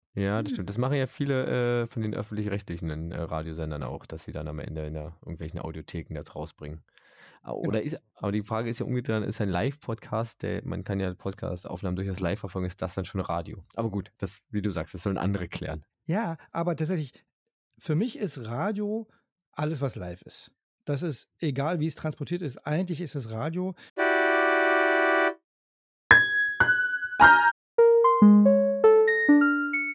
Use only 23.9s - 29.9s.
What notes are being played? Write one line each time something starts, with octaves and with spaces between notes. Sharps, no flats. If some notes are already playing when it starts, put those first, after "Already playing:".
E4 F#4 G4 D5
G#6
F#6
G#5 A#5 F6 G6
A#4
C6
G#3
C#5
A4
A#6
D4
F6
C#7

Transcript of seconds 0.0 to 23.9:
Ja, das stimmt. Das machen ja viele äh, von den öffentlich-rechtlichen äh, Radiosendern auch, dass sie dann am Ende in der, irgendwelchen Audiotheken das rausbringen. Oder genau. ist, aber die Frage ist ja umgedreht, ist ein Live-Podcast, der, man kann ja Podcast-Aufnahmen durchaus live verfolgen, ist das dann schon Radio? Aber gut, das, wie du sagst, das sollen andere klären. Ja, aber tatsächlich, für mich ist Radio alles, was live ist. Das ist egal, wie es transportiert ist. Eigentlich ist es Radio.